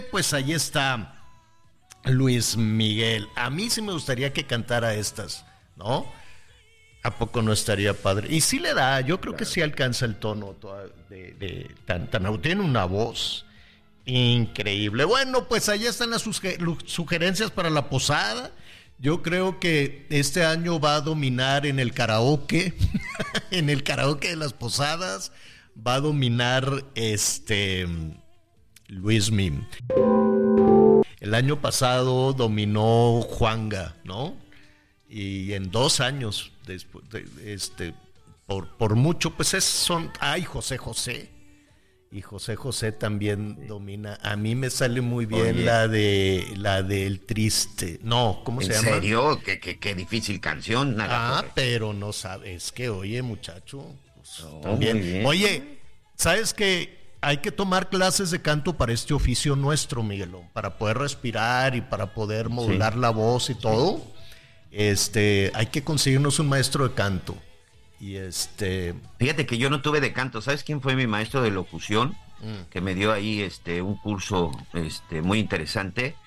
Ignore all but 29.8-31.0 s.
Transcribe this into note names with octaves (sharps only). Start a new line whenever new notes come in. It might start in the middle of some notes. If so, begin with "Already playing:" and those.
Already playing: B2
C5
A3 G4 B4
A3
A3
G4
D3 F4 A4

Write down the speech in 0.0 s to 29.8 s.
Pues ahí está Luis Miguel. A mí sí me gustaría que cantara estas, ¿no? ¿A poco no estaría padre? Y sí le da, yo creo que sí alcanza el tono de, de tan, tan, tiene una voz Increíble. Bueno, pues ahí están las sugerencias para la posada. Yo creo que este año va a dominar en el karaoke, en el karaoke de las posadas, va a dominar este Luis Mim.